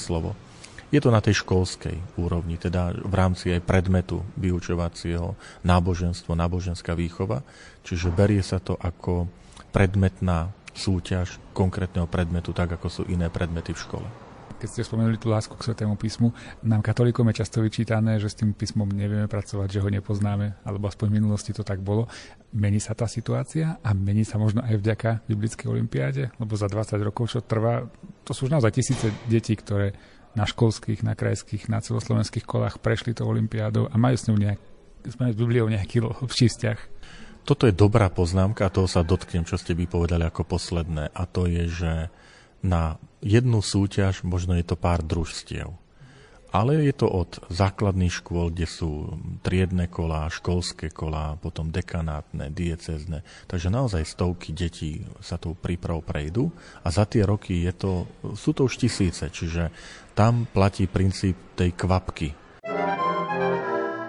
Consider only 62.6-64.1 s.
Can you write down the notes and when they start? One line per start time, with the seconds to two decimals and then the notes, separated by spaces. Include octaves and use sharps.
62.64 F2 C#3 G3 E5
62.76 F5
62.86 G5
62.97 F2 E3 G3 C6
63.28 F2 C3 F3 G#5
63.40 G5
63.51 A#4
63.61 A#2 G3 E4
63.93 A#2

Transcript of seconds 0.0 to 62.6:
slovo. Je to na tej školskej úrovni, teda v rámci aj predmetu vyučovacieho náboženstvo, náboženská výchova, čiže berie sa to ako predmetná súťaž konkrétneho predmetu, tak ako sú iné predmety v škole keď ste spomenuli tú lásku k Svetému písmu, nám katolíkom je často vyčítané, že s tým písmom nevieme pracovať, že ho nepoznáme, alebo aspoň v minulosti to tak bolo. Mení sa tá situácia a mení sa možno aj vďaka Biblickej olimpiáde, lebo za 20 rokov, čo trvá, to sú už naozaj tisíce detí, ktoré na školských, na krajských, na celoslovenských kolách prešli tou olimpiádou a majú s ňou nejak, s Bibliou nejaký lepší vzťah. Toto je dobrá poznámka a toho sa dotknem, čo ste vypovedali ako posledné. A to je, že na jednu súťaž možno je to pár družstiev. Ale je to od základných škôl, kde sú triedne kolá, školské kolá, potom dekanátne, diecezne. Takže naozaj stovky detí sa tou príprav prejdú a za tie roky je to, sú to už tisíce, čiže tam platí princíp tej kvapky.